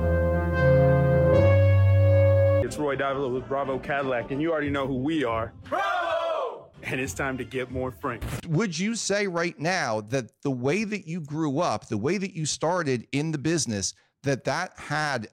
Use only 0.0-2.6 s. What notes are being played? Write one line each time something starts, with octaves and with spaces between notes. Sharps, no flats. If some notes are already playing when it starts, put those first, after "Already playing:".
Already playing: E2 F3 C5
E2
F3
C#3 C5
F3
F3
E2
G2 C#5